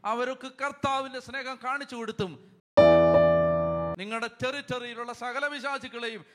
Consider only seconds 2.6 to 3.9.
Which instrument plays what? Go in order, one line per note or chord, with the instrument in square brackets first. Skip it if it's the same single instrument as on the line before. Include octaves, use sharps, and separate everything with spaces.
[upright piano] E2 E3 D5
D5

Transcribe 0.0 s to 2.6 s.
അവർക്ക് കർത്താവിന്റെ സ്നേഹം കാണിച്ചു കൊടുത്തും